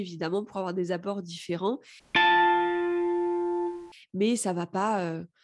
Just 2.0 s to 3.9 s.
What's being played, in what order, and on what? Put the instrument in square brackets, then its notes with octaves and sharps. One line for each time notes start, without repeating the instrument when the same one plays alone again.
[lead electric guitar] F4 A5